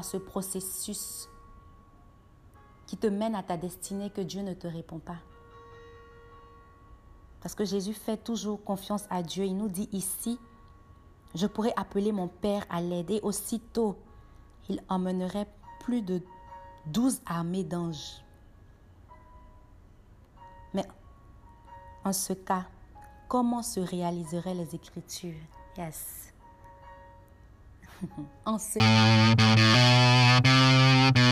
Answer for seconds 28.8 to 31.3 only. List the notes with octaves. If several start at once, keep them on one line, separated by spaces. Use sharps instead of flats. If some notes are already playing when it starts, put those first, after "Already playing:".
Already playing: A2
A2
A2
B2
C3
B2